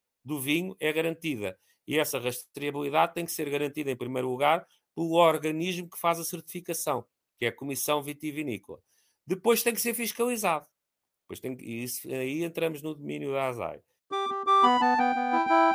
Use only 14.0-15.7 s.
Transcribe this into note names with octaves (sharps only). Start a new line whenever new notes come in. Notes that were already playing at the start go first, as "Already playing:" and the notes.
G4 D6
G4
G4 D6
B3 B5
B3 A5
B3 G5
B3
E4
E4